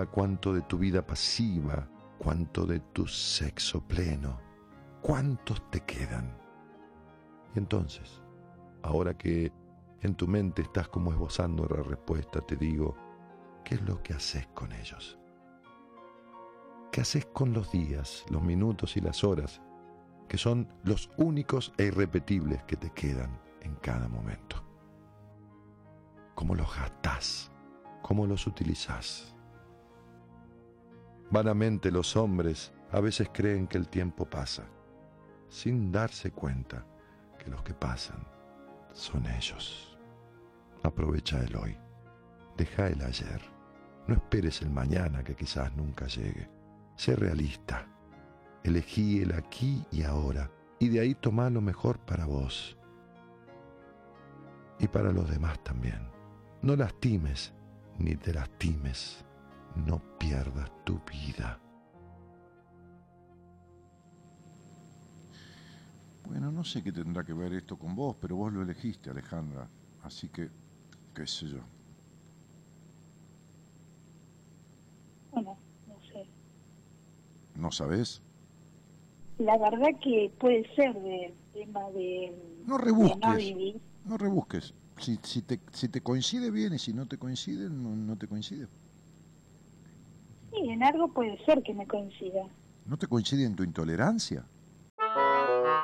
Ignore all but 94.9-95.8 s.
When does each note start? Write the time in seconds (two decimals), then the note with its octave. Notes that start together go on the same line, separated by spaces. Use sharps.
94.99 A3 A4
95.14 C#3 B4
95.30 B3
95.46 B2
95.62 D#3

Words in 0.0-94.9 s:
¿Cuánto de tu vida pasiva? ¿Cuánto de tu sexo pleno? ¿Cuántos te quedan? Y entonces, ahora que en tu mente estás como esbozando la respuesta, te digo, ¿qué es lo que haces con ellos? ¿Qué haces con los días, los minutos y las horas, que son los únicos e irrepetibles que te quedan en cada momento? ¿Cómo los gastás? ¿Cómo los utilizás? Vanamente los hombres a veces creen que el tiempo pasa, sin darse cuenta que los que pasan son ellos. Aprovecha el hoy, deja el ayer No esperes el mañana que quizás nunca llegue. Sé realista. Elegí el aquí y ahora y de ahí toma lo mejor para vos y para los demás también. No lastimes ni te lastimes. No pierdas tu vida. Bueno, no sé qué tendrá que ver esto con vos, pero vos lo elegiste, Alejandra. Así que, qué sé yo. Bueno, no sé. ¿No sabés? La verdad que puede ser del tema de No de rebusques. no vivir. No rebusques. Si, si, te, si te coincide bien y si no te coincide, no, no te coincide. Sí, en algo puede ser que me coincida. ¿No te coincide en tu intolerancia?